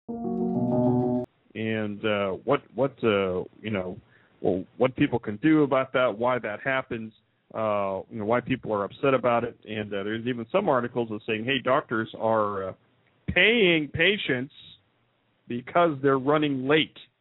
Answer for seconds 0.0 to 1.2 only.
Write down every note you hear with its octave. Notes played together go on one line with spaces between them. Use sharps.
A#3
F#3
A#3
B2
B2
B2
B2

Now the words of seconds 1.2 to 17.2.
and what what you know, well, what people can do about that, why that happens. you know why people are upset about it, and there's even some articles that saying, "Hey, doctors are paying patients because they're running late."